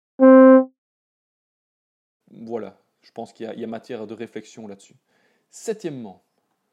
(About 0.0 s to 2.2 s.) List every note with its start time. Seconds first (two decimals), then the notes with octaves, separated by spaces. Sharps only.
0.20 C4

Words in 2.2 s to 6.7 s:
voilà, je pense qu'il y, a matière de réflexion là-dessus. Septièmement,